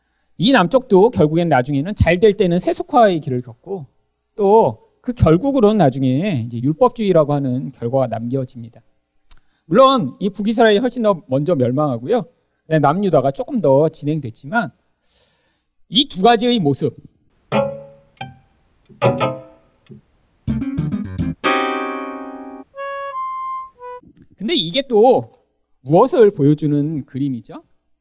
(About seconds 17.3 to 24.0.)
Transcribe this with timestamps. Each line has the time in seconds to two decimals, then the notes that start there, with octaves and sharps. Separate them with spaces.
17.52 D3 A3 C4 C#4
18.21 G5
19.02 D#2 B2 G3 B3 C#4 D4
19.21 C4 D#4 E4 A4
20.47 C2 A3 A#3
20.61 C4 C#4
20.77 D2 D3 F3 A3
20.92 G3 G#3 B3
21.04 F#2
21.18 G#1 E2 G#2 C4
21.44 C4 C#4 D#4 F#4 G4
22.76 C#5
23.12 C6
23.78 B4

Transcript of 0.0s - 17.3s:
이 남쪽도 결국엔 나중에는 잘 될 때는 세속화의 길을 겪고 또 그 결국으로는 나중에 율법주의라고 하는 결과가 남겨집니다. 물론 이 북이스라엘이 훨씬 더 먼저 멸망하고요. 네, 남유다가 조금 더 진행됐지만 이 두 가지의 모습.